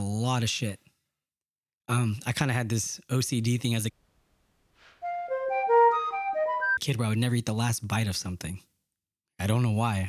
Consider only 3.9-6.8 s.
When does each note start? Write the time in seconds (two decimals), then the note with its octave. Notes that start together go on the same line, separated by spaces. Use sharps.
5.02 F5
5.30 C5
5.50 G5
5.68 A#4
5.92 D#6
6.12 G5
6.34 D#5
6.47 B5
6.61 G6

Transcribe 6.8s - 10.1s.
kid where I would never eat the last bite of something. I don't know why.